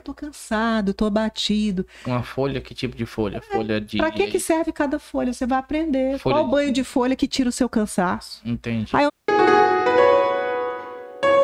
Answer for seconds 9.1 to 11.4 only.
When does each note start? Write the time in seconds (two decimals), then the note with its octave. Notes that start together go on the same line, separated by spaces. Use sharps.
9.28 G#4
9.39 F#4
9.47 G#4
9.86 B4
9.98 C#5
11.23 C#5